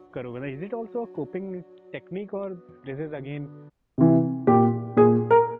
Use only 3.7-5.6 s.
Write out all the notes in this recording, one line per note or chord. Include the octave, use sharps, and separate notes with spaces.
C3 E3
A#2 G4
A#2 G#4
A#4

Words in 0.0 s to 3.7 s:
करोगे is it also a coping technique और this is again